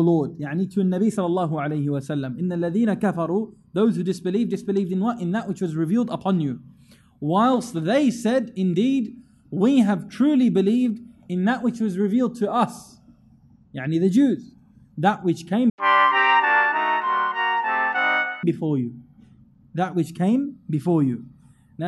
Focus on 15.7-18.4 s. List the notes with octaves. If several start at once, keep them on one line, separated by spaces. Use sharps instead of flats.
G3 D4 G4 C6
C4 G4 A#5
A#3 D4 F#4 A5
A3 D#4 F#4 A#5
G3 A#3 F#4 C6
A#3 F#4 A#5
A3 C4 G4 A5
G3 C4 D#4 F#5